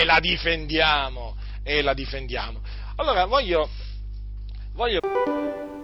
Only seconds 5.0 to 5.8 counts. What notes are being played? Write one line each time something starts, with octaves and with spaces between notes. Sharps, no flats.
G4
B4
D4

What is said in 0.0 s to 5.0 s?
la difendiamo e la difendiamo. Allora voglio, voglio